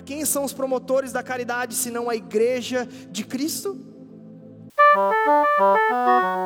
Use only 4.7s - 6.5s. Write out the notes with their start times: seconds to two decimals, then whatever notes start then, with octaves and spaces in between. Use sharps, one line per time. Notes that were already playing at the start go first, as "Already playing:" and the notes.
4.78 D5
4.94 G3
5.10 A4
5.26 D4
5.42 D5
5.58 G3
5.74 A4
5.90 B3
6.06 F#4
6.22 F#3